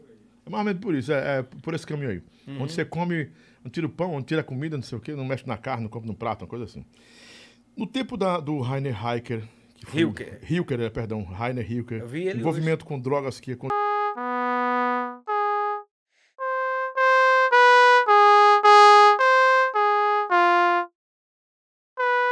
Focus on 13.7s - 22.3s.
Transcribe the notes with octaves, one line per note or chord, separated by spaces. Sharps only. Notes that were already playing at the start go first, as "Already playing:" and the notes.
Already playing: G#4
B3
G#4
C5
C5
B4
G#4
G#4
C5
G#4
F4
B4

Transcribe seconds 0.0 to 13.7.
É mais ou menos por isso, é, é por esse caminho aí. Onde você come, onde tira o pão, onde tira a comida, não sei o quê, não mexe na carne, não come no prato, uma coisa assim. No tempo da, do Rainer Hiker... Foi, Hilker. Hilker, é, perdão, Rainer Hilker. Eu vi ele envolvimento com drogas que